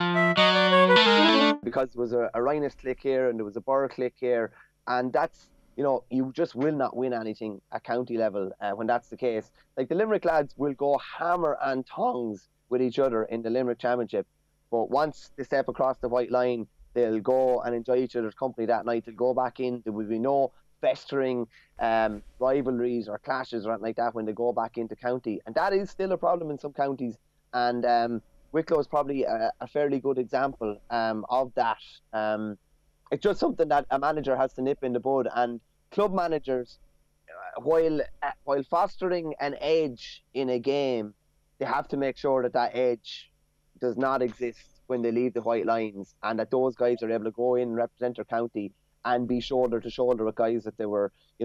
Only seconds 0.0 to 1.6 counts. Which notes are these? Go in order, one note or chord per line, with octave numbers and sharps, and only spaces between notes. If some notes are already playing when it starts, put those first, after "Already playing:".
Already playing: F3
E5
F#3 D#5
D5
C#5
B4
A3
G#3 A#4
D#4
E4
A3 C#4
D4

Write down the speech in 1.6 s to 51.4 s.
because there was a, a Rynagh's click here and there was a Birr click here, and that's you know you just will not win anything at county level uh, when that's the case. Like the Limerick lads will go hammer and tongs with each other in the Limerick Championship, but once they step across the white line They'll go and enjoy each other's company that night. They'll go back in. There will be no festering um, rivalries or clashes or anything like that when they go back into county. And that is still a problem in some counties. And um, Wicklow is probably a, a fairly good example um, of that. Um, it's just something that a manager has to nip in the bud. And club managers, uh, while uh, while fostering an edge in a game, they have to make sure that that edge does not exist when they leave the white lines, and that those guys are able to go in and represent their county and be shoulder to shoulder with guys that they were, you